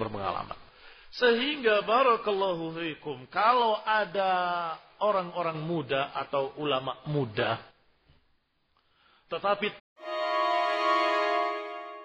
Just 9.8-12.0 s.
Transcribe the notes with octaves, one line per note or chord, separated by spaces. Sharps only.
E4 F4 G#4 D#5 F5 C#6